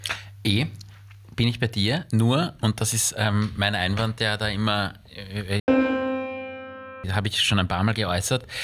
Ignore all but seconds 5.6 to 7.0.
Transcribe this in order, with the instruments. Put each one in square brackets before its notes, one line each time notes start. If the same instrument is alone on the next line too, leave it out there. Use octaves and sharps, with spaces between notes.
[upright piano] C4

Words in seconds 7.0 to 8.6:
äh habe ich schon ein paar Mal geäußert,